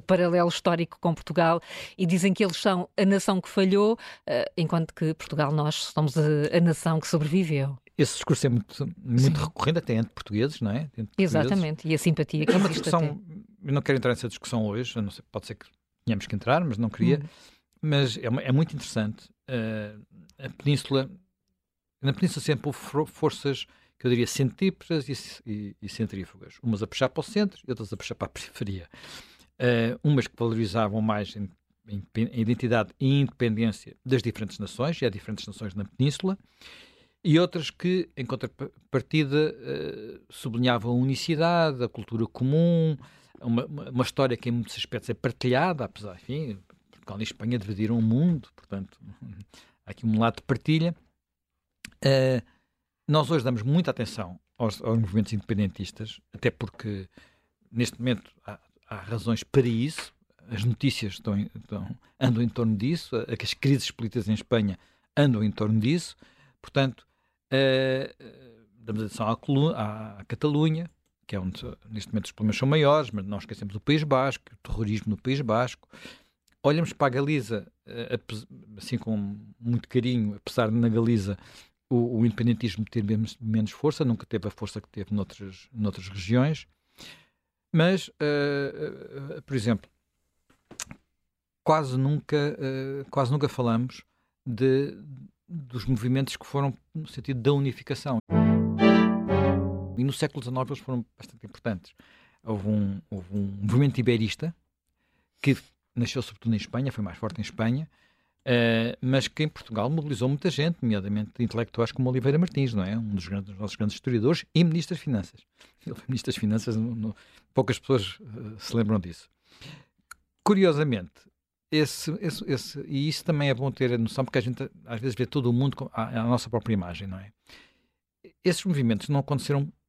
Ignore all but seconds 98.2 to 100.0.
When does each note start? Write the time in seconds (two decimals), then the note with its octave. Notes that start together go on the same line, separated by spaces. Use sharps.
98.30 G2 E3 A3
98.79 F#3 A3 E4 G4 D5
99.28 F#2 C#3 G3 C#4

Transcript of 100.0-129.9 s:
E no século XIX eles foram bastante importantes. Houve um, houve um movimento iberista que nasceu sobretudo em Espanha, foi mais forte em Espanha, Uh, mas que em Portugal mobilizou muita gente, nomeadamente intelectuais como Oliveira Martins, não é? Um dos, grandes, dos nossos grandes historiadores e ministro das Finanças. Ele foi ministro das Finanças, no, no, poucas pessoas uh, se lembram disso. Curiosamente, esse, esse, esse, e isso também é bom ter a noção, porque a gente às vezes vê todo o mundo com a, a nossa própria imagem, não é? Esses movimentos não aconteceram,